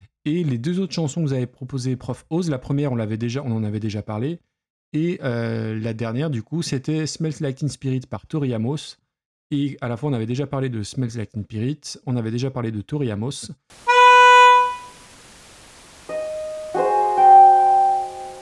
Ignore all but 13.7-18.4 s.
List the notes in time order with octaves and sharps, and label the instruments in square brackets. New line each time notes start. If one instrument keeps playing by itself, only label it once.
[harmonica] B4
[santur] D#5
F#4 G#4 C5
G5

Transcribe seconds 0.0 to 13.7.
Et les deux autres chansons que vous avez proposées, Prof Oz, la première, on l'avait déjà, on en avait déjà parlé, et euh, la dernière, du coup, c'était Smells Like Teen Spirit par Tori Amos. Et à la fois, on avait déjà parlé de Smells Like Teen Spirit, on avait déjà parlé de Tori Amos.